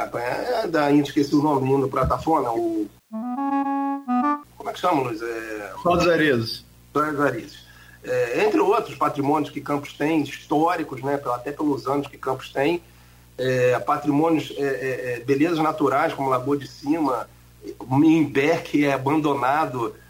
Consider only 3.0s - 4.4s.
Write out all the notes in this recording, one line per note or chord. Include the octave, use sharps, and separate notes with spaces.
A3
B3
C#4
C#4
C#4
B3
D4